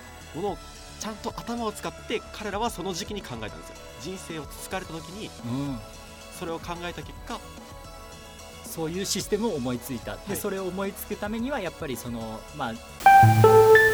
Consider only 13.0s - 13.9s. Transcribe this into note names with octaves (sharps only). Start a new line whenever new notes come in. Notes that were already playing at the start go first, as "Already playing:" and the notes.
G5
A2
A4
A6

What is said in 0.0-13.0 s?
ものをちゃんと頭を使って彼らはその時期に考えたんですよ。人生をつかれた時にうん。それを考えた結果そういうシステムを思いついた。で、はい。それを思いつくためにはやっぱりそのまあ